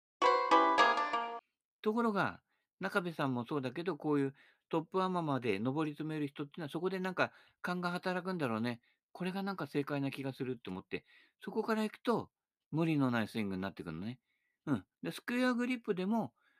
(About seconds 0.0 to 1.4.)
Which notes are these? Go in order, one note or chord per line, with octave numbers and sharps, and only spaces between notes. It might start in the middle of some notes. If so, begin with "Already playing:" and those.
F#4 B4 C5
C#4 E4 G4 B4
C3 A#3 G#4
D4
A#3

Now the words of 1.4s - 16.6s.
ところが、中部さんもそうだけど、こういうトップアマまで上り詰める人っていうのは、そこでなんか勘が働くんだろうね。これがなんか正解な気がするって思って、そこから行くと、無理のないスイングになってくるのね。うん。で、スクエアグリップでも、